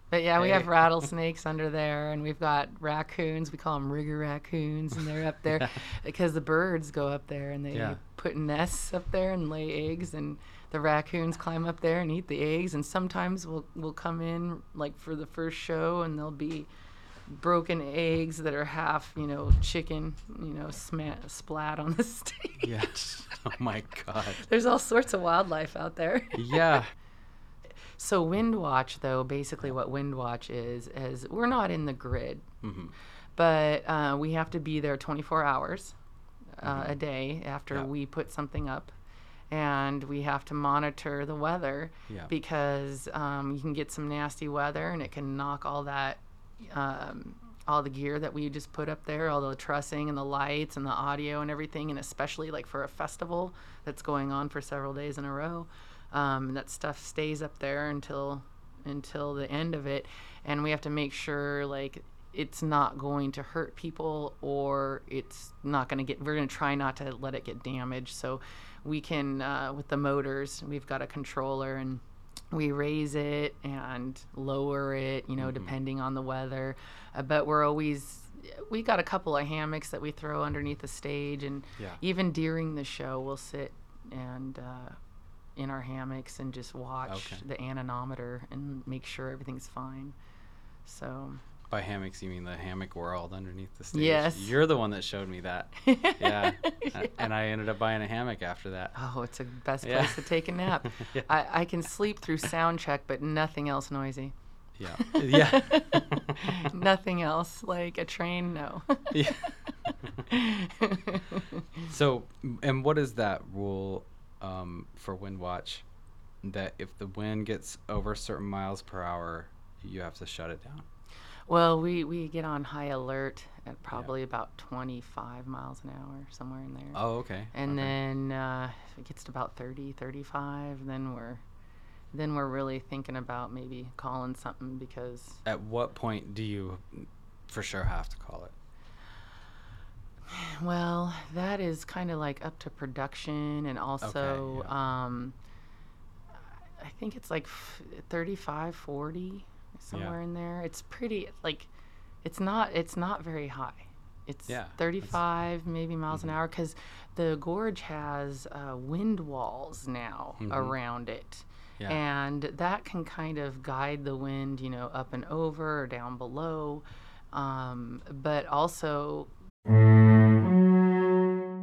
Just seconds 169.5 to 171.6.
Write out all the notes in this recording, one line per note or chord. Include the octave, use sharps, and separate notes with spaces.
A2
F#3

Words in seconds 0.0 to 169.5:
But yeah, we have rattlesnakes under there, and we've got raccoons. We call them rigger raccoons, and they're up there because the birds go up there and they Yeah. put nests up there and lay eggs, and the raccoons climb up there and eat the eggs. And sometimes we'll we'll come in like for the first show, and there'll be broken eggs that are half, you know, chicken, you know, sma- splat on the stage. Yes. Oh my god. There's all sorts of wildlife out there. Yeah. So Wind Watch, though, basically what Wind Watch is, is we're not in the grid, hmm but uh, we have to be there 24 hours uh, a day after Yeah. we put something up. And we have to monitor the weather Yeah. because um, you can get some nasty weather and it can knock all that, um, all the gear that we just put up there, all the trussing and the lights and the audio and everything. And especially like for a festival that's going on for several days in a row, um, that stuff stays up there until until the end of it. And we have to make sure like it's not going to hurt people or it's not going to get we're going to try not to let it get damaged so we can uh, with the motors we've got a controller and we raise it and lower it you know depending on the weather uh, but we're always we got a couple of hammocks that we throw underneath the stage and Yeah. even during the show we'll sit and uh, in our hammocks and just watch Okay. the anemometer and make sure everything's fine so By hammocks, you mean the hammock world underneath the stage? Yes. You're the one that showed me that. Yeah. A- And I ended up buying a hammock after that. Oh, it's the best Yeah. place to take a nap. Yeah. I, I can sleep through sound check, but nothing else noisy. Yeah. Yeah. nothing else. Like a train, no. Yeah. So, and what is that rule um, for wind watch? That if the wind gets over certain miles per hour, you have to shut it down. well, we, we get on high alert at probably about 25 miles an hour, somewhere in there. Oh, okay. and okay. then uh, if it gets to about 30, 35, then we're then we're really thinking about maybe calling something because at what point do you for sure have to call it? Well, that is kind of like up to production and also yeah. um I think it's like f- 35 40 somewhere in there. It's pretty like it's not it's not very high. It's Yeah, that's- 35 maybe miles an hour cuz the gorge has uh, wind walls now Mhm. around it. Yeah. And that can kind of guide the wind, you know, up and over or down below. Um, but also,